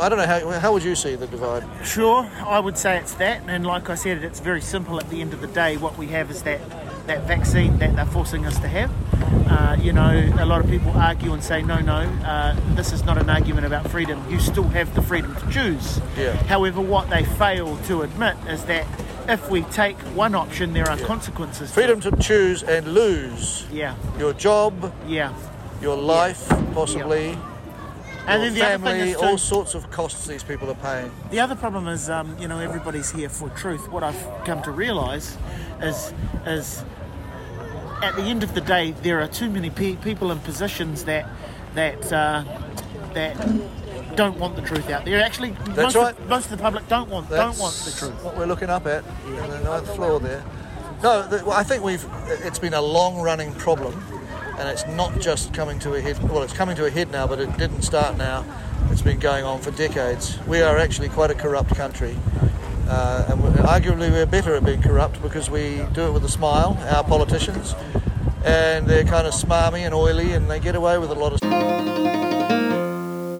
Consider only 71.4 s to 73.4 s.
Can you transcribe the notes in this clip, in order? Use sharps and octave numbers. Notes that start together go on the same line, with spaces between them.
G#2 F3 D#4
F4
D#4
F4
D#4
F4
D#4
F4
D#4
F4
D#4
F4
A#3 D#4
F2 F3